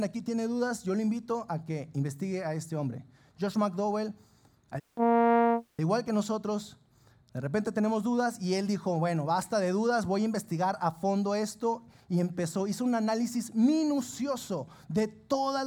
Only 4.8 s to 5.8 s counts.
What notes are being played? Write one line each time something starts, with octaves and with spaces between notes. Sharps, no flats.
A#3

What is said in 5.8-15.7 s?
igual que nosotros, de repente tenemos dudas y él dijo, bueno, basta de dudas, voy a investigar a fondo esto y empezó, hizo un análisis minucioso de todas